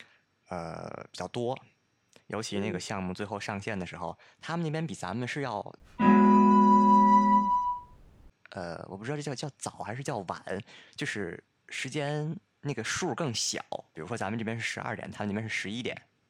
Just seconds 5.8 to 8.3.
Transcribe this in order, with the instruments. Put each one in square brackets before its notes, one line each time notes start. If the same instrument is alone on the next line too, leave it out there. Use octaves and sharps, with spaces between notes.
[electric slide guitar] F#3 G#3 B3 [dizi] B5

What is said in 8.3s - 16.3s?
呃，我不知道这叫叫早还是叫晚，就是时间那个数更小，比如说咱们这边是十二点，他们那边是十一点，